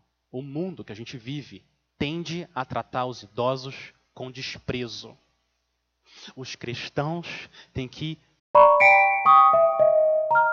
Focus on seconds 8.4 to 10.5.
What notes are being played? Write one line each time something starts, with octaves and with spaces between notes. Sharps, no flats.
D5 A#5 B5 C#6
G5 B6 C#7 D7
G5 C#6 D#6
E5
D#5
A#5 F6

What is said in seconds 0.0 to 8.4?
o mundo que a gente vive, tende a tratar os idosos com desprezo. Os cristãos têm que